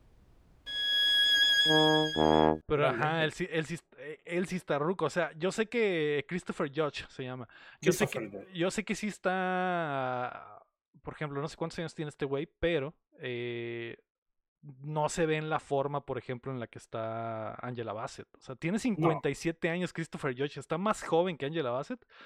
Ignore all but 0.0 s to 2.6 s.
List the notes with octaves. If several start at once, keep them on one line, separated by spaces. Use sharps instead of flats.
G#6
D#3
D#2